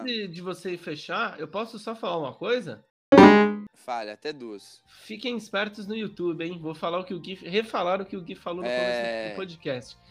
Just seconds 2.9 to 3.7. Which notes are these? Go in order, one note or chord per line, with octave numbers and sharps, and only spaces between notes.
C#4
G3
G#3